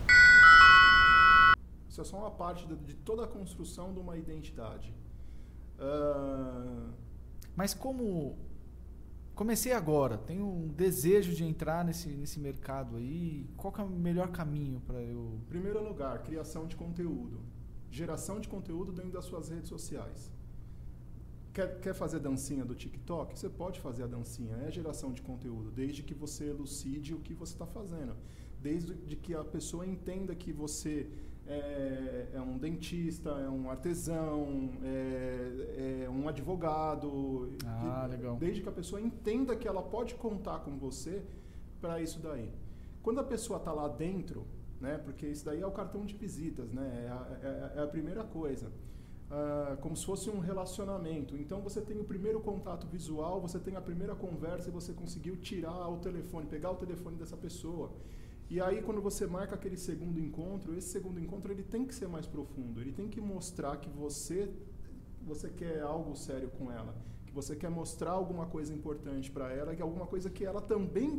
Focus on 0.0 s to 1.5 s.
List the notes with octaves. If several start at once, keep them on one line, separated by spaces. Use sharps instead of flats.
F#6 B6 C#7
F#6
E6
C#6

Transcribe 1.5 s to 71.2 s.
Isso é só uma parte de, de toda a construção de uma identidade. Ah, Mas como comecei agora, tenho um desejo de entrar nesse, nesse mercado aí, qual é o melhor caminho para eu... Primeiro lugar, criação de conteúdo. Geração de conteúdo dentro das suas redes sociais. Quer, quer fazer dancinha do TikTok? Você pode fazer a dancinha. É geração de conteúdo, desde que você elucide o que você está fazendo. Desde de que a pessoa entenda que você é, é um dentista, é um artesão, é, é um advogado. Ah, Que- legal. Desde que a pessoa entenda que ela pode contar com você para isso daí. Quando a pessoa está lá dentro, né, porque isso daí é o cartão de visitas, né, é, a, é- é a primeira coisa. Ah, como se fosse um relacionamento. Então você tem o primeiro contato visual, você tem a primeira conversa e você conseguiu tirar o telefone, pegar o telefone dessa pessoa. E aí quando você marca aquele segundo encontro, esse segundo encontro ele tem que ser mais profundo, ele tem que mostrar que você você quer algo sério com ela, que você quer mostrar alguma coisa importante para ela, que alguma coisa que ela também